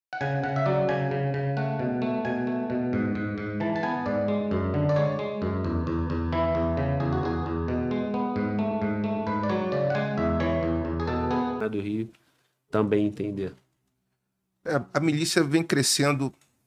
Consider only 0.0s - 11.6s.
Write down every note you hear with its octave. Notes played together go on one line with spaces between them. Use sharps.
F#5
C#3 G#5
C#3 F#5
E5
F#3 D5
C#3 G#5
C#3
C#3
A3 F#5
B2
A3
B2 G#5
A3
B2
G#2
G#2
G#2
E3 A5
A5
B3 G#5
G#2 D5
G#3
F#2
D3
D5
G#3 C#5
G#3
F#2
E2
E2
E2
E3 E4
E2
C#3
E2 G#4
F#4
E2 G#4
E2
B2
G#3
B3
G#2
A3
G#2
A3
G#2 B4
D5
F#3 C#5
C#3 D5
F#5
G#3 G#5
E2 E5
E3 C#5
E2
E2
G#4
B2 A4
B3 G#4